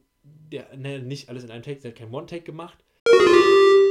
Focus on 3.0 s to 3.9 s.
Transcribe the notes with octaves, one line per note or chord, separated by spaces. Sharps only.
A#4
F#4
G#4
F4
G4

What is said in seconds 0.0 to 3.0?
der, ne, nicht alles in einem Take, der hat kein One-Take gemacht,